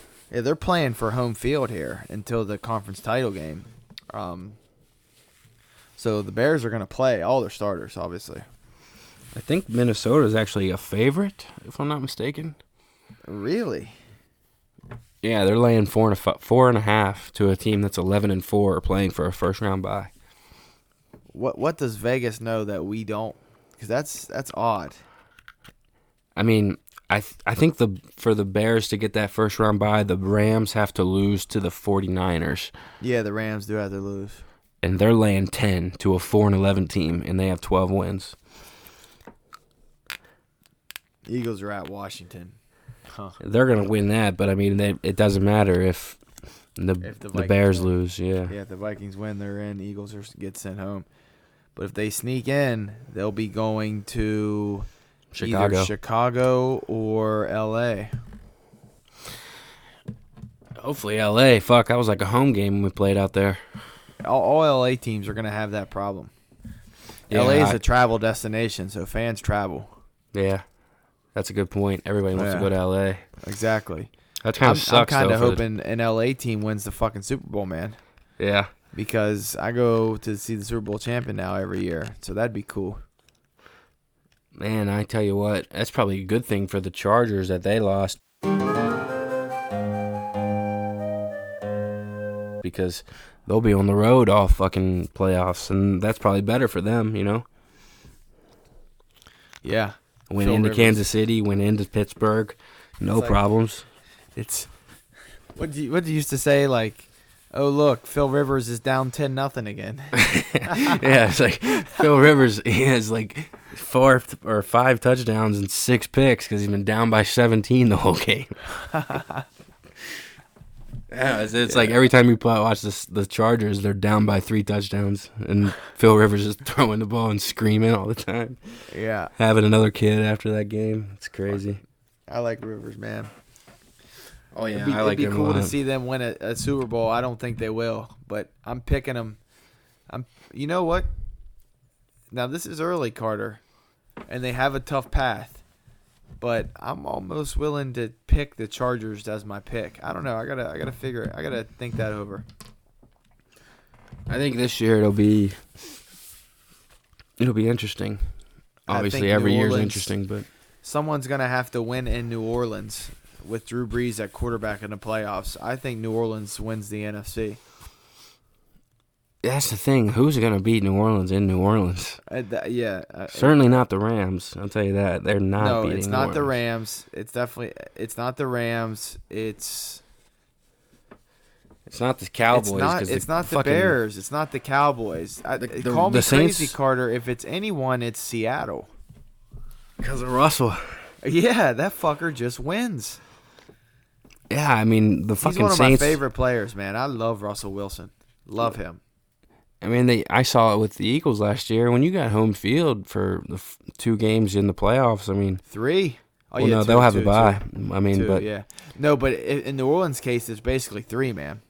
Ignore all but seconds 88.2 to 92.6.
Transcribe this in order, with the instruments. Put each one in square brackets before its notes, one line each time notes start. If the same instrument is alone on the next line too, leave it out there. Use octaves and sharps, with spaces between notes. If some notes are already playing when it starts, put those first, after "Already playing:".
[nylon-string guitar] D#3 G3 [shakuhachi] G4
[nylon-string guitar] C3 D#3
[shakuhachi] G#4
[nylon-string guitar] A#2 D3
[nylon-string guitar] C3 [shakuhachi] A#4
[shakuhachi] C5
C5
G5
[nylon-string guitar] G#2 [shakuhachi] F5
[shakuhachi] G5
G#5
[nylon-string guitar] G#2 [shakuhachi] G5
[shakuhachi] D#5
D5
[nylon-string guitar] G#2 [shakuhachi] C5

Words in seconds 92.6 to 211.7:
because they'll be on the road all fucking playoffs, and that's probably better for them. You know, Yeah, went Phil into Rivers. Kansas City, went into Pittsburgh, no It's like- problems. it's what do you what do you used to say like, oh look, Phil Rivers is down ten nothing again. yeah, it's like Phil Rivers. He has like four or five touchdowns and six picks because he's been down by 17 the whole game. yeah, it's, it's like every time you play, watch this, the Chargers, they're down by three touchdowns, and Phil Rivers is throwing the ball and screaming all the time, yeah, having another kid after that game. It's crazy. I like Rivers, man. Oh yeah, it'd be, I like it'd be cool to see them win a, a Super Bowl. I don't think they will, but I'm picking them. I'm. You know what? Now this is early, Carter, and they have a tough path, but I'm almost willing to pick the Chargers as my pick. I don't know. I gotta. I gotta figure. it. I gotta think that over. I think this year it'll be it'll be interesting. Obviously, every New year is interesting, but Someone's gonna have to win in New Orleans with Drew Brees at quarterback in the playoffs. I think New Orleans wins the NFC. that's the thing. Who's going to beat New Orleans in New Orleans? Uh, th- yeah. uh, Certainly not the Rams. I'll tell you that. They're not no, beating it's New not the Rams. It's definitely it's not the Rams. It's It's not the Cowboys. It's not. 'cause It's not the fucking- Bears. It's not the Cowboys. I, The- the- call me the crazy, Carter. If it's anyone, it's Seattle. Because of Russell. Yeah, that fucker just wins. Yeah, I mean the He's fucking one of Saints. my favorite players, man. I love Russell Wilson. Love him. I mean, they. I saw it with the Eagles last year when you got home field for the f- two games in the playoffs. I mean, Three. Oh well, no, two, they'll have two, a bye. two. I mean, Two, but yeah, no, but in New Orleans' case, it's basically three, man.